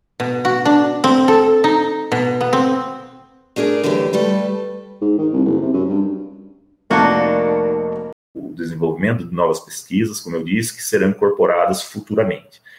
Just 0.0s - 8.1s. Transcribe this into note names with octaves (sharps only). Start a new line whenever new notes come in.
B2
F#4
D4
C4
A4
D#4
B2
B3
C4
A3 D4 G#4 A#4 D5
D3 E3 F#3 A3 G4
G3 A3 A4 B4
G#2
D#3
C2
F#1
C3
F#2
G2
F1 D#3 A#3 D4 F#4 B4 A5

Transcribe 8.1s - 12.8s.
o, desenvolvimento de novas pesquisas, como eu disse, que serão incorporadas futuramente.